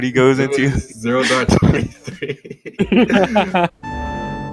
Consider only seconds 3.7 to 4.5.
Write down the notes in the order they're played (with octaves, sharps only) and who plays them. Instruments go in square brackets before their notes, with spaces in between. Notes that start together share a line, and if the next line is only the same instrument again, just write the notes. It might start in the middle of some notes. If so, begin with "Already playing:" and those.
[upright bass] G1 B3 [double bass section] C#2 D3 [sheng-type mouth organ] A5